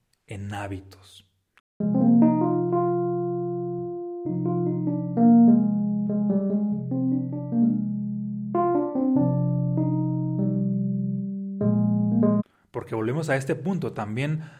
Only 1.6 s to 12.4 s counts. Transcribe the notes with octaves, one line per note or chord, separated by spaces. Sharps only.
C3 F3 G#3
C4
A#3
D#4
F4
F4
C3 F3 D#4
F4
D#4
D4
A#3
G#3
G#3
G3
G#3
C3 F3
C4
D4
D4
A#3
G#3
F4
D4
C4
C3 F3 D4
D#4
G3
A#2 F3 G#3
A#3
G#3